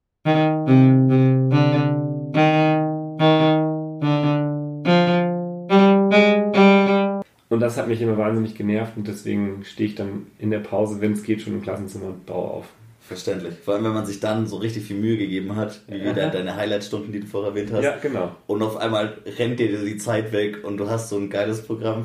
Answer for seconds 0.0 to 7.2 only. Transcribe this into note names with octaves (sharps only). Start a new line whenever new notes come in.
D#3
C3
C3
D3
D#3
D#3
D3
F3
G3
G#3
G3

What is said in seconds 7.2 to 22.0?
Und das hat mich immer wahnsinnig genervt und deswegen stehe ich dann in der Pause, wenn es geht, schon im Klassenzimmer und baue auf. Verständlich. Vor allem, wenn man sich dann so richtig viel Mühe gegeben hat, wie wieder deine Highlight-Stunden, die du vorher erwähnt hast. Ja, genau. Und auf einmal rennt dir die Zeit weg und du hast so ein geiles Programm